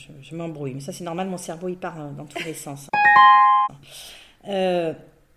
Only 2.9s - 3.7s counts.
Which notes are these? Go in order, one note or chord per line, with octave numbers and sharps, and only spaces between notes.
G#5
A#6
C6